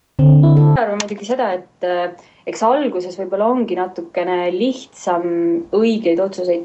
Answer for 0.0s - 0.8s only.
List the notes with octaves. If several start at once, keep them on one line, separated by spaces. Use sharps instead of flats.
D3 C4
E4
A4